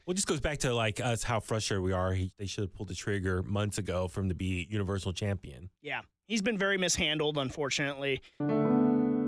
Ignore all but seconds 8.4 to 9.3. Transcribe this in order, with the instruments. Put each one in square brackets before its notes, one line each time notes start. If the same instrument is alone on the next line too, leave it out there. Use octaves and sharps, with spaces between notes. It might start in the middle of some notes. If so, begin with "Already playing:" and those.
Already playing: [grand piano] D3 D4
A3
D3
B3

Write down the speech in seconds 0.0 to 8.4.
well, it just goes back to like us how frustrated we are. He, they should have pulled the trigger months ago from to be Universal Champion. Yeah, he's been very mishandled, unfortunately.